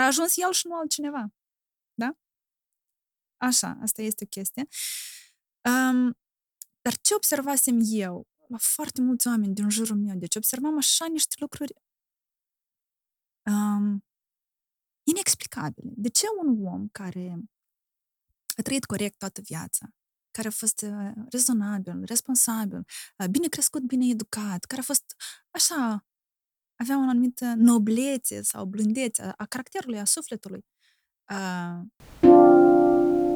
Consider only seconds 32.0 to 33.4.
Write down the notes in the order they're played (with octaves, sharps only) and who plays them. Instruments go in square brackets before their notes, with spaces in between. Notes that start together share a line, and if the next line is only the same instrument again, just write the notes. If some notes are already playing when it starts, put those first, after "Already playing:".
[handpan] C4 D4 F4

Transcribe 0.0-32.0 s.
ajuns el și nu altcineva. Da? Așa, asta este o chestie. Um, dar ce observasem eu la foarte mulți oameni din jurul meu, deci observam așa niște lucruri um, inexplicabile. De ce un om care a trăit corect toată viața, care a fost uh, rezonabil, responsabil, uh, bine crescut, bine educat, care a fost așa, avea o anumită noblețe sau blândețe a, a caracterului, a sufletului. Uh,